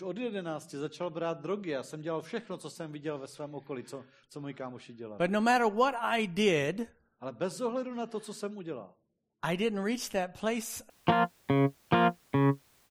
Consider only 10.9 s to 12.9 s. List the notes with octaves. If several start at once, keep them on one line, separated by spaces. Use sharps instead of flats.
F3 A#3 F4
C#3
F3 A#3 F4
C#3